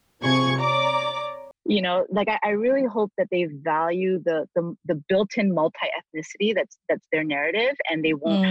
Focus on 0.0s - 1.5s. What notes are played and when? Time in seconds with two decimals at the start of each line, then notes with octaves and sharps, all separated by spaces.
0.23 C3 F3 G#4 C#6 G#6 C#7
0.58 C#5 D5 A#5 D6